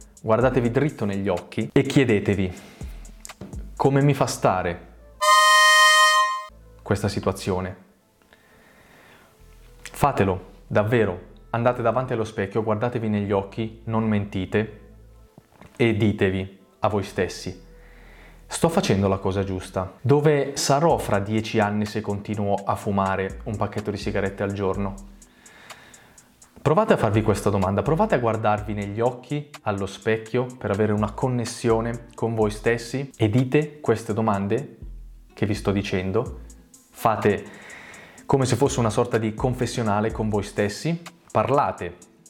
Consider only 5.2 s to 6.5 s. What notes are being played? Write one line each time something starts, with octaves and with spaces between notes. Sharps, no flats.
D#5 C6